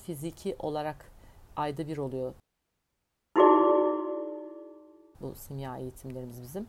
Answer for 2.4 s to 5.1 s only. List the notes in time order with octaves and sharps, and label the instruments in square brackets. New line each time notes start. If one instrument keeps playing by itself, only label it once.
[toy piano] D#4 E4 F#4 G#4 D5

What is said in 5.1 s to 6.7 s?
bu simya eğitimlerimiz bizim.